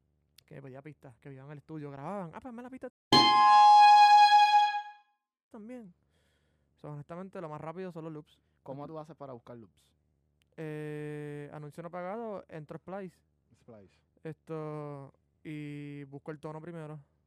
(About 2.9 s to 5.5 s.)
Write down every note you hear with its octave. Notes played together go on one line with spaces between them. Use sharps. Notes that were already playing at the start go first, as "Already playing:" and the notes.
G#5 C6